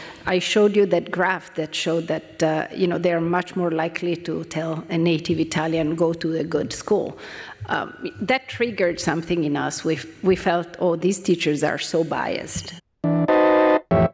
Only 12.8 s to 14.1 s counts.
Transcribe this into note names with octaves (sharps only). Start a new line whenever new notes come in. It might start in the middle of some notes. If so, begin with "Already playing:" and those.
E3 D4
D#4 F#4 B4 C5 D#5 A5
F2 A2 E3 G4 C#5 E5